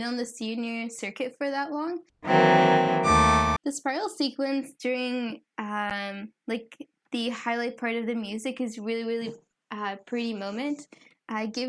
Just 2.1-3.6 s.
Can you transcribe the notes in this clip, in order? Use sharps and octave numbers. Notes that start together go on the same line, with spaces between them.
D#3 E3 F#3 A#3 C4
D#2 A3 D6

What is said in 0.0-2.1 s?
on the senior circuit for that long.